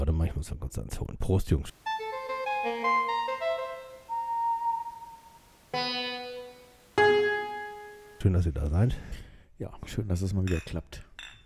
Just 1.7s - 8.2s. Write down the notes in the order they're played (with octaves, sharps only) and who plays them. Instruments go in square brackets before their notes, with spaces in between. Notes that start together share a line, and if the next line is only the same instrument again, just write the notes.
[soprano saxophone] A5
A4
C5
C5
G#5
A#3
C6
A#5
C5
E5
C5
[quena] A#5
[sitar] B3
[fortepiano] G#4